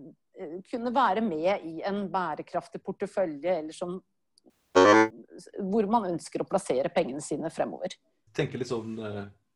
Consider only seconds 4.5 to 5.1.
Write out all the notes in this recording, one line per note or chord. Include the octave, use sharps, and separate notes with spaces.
F#2
G#2
A2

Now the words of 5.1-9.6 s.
hvor man ønsker å plassere pengene sine fremover. Jeg tenker litt sånn uh,